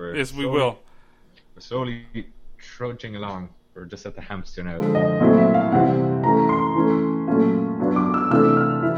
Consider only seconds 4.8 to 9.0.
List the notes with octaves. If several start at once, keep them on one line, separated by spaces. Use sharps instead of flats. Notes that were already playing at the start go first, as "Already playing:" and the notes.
Already playing: D3 F3 G#3
D#5
A#2 F#3 A3 C4 E4 D#5
E5
F5
C3 E3 G3 C4 F#5
E3 A3 C#4 A#5
C6
E3 A3 C#4
A#2 F#3 A3 C#4 F4
F#3 B3 D4 F4
D6
E6
C3 E3 A3 D4 F4 E6
F6
E3 E4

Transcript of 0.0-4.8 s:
We're Yes, we will. We're slowly trudging along. We're just at the hamster now.